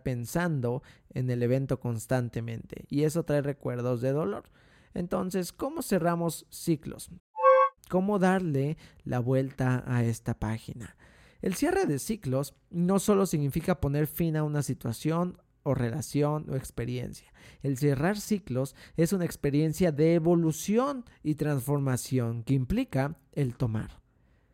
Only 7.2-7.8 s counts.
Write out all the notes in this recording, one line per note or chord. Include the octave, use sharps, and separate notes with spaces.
C5 A5 C#6